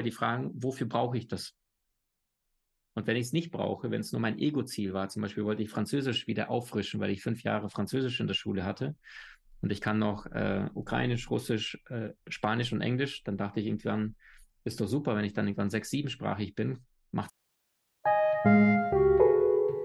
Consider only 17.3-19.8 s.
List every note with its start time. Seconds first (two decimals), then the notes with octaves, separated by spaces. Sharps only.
18.06 D#5 G#5
18.45 A2 G#3 F5
18.92 C#2 F#4 G4
19.20 G#4 A4 B4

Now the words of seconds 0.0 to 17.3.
die Fragen, wofür brauche ich das? Und wenn ich es nicht brauche, wenn es nur mein Ego-Ziel war, zum Beispiel wollte ich Französisch wieder auffrischen, weil ich fünf Jahre Französisch in der Schule hatte und ich kann noch äh, Ukrainisch, Russisch, äh, Spanisch und Englisch, dann dachte ich irgendwann, ist doch super, wenn ich dann irgendwann sechs, siebensprachig bin, macht